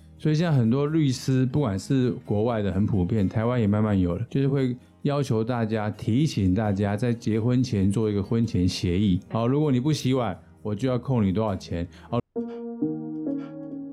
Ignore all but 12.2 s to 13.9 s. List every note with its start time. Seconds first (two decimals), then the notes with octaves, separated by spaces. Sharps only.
12.36 A#3
12.82 D#3
13.26 C#4
13.71 C#4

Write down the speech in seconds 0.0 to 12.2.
所以现在很多律师，不管是国外的很普遍，台湾也慢慢有了，就是会要求大家提醒大家在结婚前做一个婚前协议。好，如果你不洗碗，我就要扣你多少钱哦。